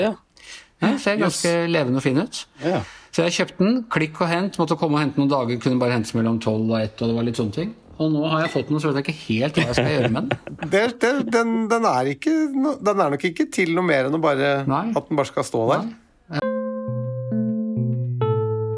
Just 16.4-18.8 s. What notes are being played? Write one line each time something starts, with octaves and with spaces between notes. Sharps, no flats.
A3 C5
B2
A3
B2
A2 A4